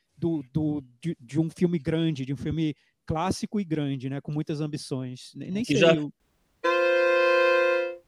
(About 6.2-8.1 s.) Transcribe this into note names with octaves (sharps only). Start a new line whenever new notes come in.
F4 B4 C5